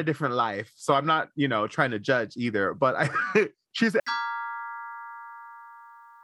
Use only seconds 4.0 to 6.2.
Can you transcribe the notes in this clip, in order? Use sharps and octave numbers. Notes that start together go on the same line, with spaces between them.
A#5 D6 F6 G6 G#6 B6